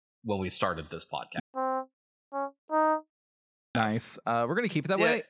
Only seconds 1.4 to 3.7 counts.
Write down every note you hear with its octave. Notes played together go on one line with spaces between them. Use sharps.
C4
C#4
D#4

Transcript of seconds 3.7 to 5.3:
Nice. Uh, we're gonna keep it that Yeah, way.